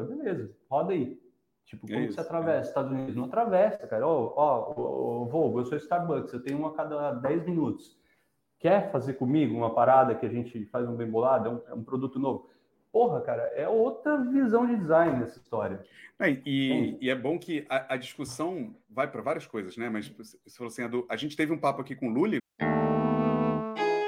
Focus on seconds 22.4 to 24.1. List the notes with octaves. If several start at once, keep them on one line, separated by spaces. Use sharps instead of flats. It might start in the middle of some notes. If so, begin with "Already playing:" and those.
D#2 D3 D#3 A3 A4
B3
E3 D#4 F4 G#4